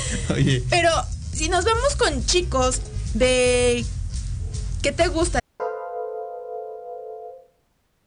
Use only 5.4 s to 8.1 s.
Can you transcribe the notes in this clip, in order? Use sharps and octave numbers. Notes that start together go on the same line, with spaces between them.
A4 B4 C5 D#5 F5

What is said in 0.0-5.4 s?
Pero si nos vamos con chicos de ¿qué te gusta?